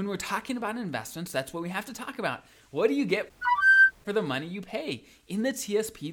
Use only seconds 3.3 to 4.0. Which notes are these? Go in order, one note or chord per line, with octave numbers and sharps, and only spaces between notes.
F#6
B5
D6
G6